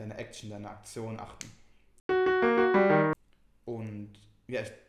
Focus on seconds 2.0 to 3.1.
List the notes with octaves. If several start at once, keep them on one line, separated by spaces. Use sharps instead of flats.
F#4
F#4
A#3
F#4
G3
D#3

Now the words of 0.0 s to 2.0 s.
deiner Action, deiner Aktion achten.